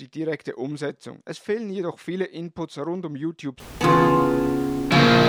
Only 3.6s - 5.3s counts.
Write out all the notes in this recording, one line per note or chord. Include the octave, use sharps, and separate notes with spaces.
C#3 E3 B3 F4 A5
C#3 F3 A3 A#3 E4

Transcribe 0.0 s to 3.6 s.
die direkte Umsetzung. Es fehlen jedoch viele Inputs rund um YouTube